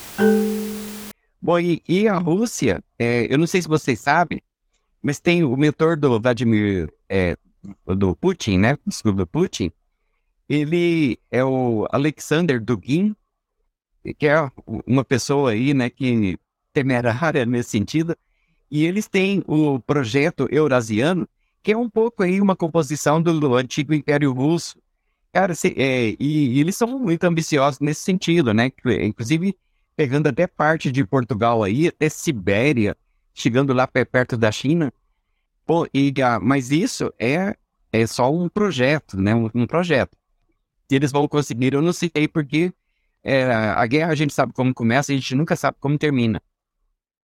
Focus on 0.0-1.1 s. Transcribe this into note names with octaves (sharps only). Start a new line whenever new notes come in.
G#3 G4 A4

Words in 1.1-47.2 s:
Bom, e, e a Rússia, é, eu não sei se vocês sabem, mas tem o mentor do Vladimir, é, do Putin, né? Do Putin. Ele é o Alexander Dugin, que é uma pessoa aí, né, que temerária nesse sentido. E eles têm o projeto eurasiano, que é um pouco aí uma composição do, do antigo Império Russo. Cara, se- é, e, e eles são muito ambiciosos nesse sentido, né? Inclusive pegando até parte de Portugal aí, até Sibéria, chegando lá pe- perto da China. Pô, e, ah, mas isso é, é só um projeto, né? Um, um projeto. Se eles vão conseguir, eu não sei porque é, a guerra a gente sabe como começa, a gente nunca sabe como termina.